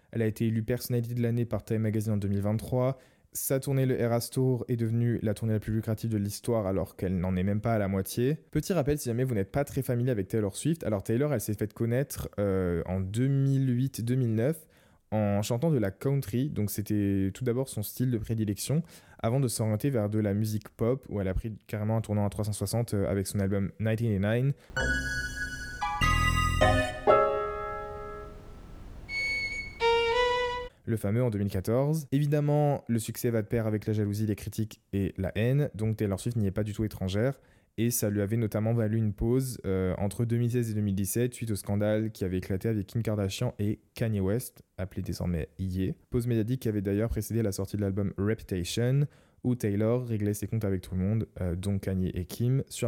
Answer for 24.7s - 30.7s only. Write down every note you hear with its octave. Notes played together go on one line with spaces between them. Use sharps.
B1 C3 F#6 G#6
G#5 B5 D6
E1 C6 D#6 G#6 B6 C#7 F7
G#2 F#3 C4 D#5 F#5 A6
G#4 C#5 D#5 E6
C#7
A#4
B4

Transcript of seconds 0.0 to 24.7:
Elle a été élue personnalité de l'année par Time Magazine en 2023 sa tournée le Eras Tour est devenue la tournée la plus lucrative de l'histoire alors qu'elle n'en est même pas à la moitié. Petit rappel si jamais vous n'êtes pas très familier avec Taylor Swift, alors Taylor elle s'est faite connaître euh, en 2008-2009 en chantant de la country, donc c'était tout d'abord son style de prédilection, avant de s'orienter vers de la musique pop, où elle a pris carrément un tournant à 360 euh, avec son album 1989,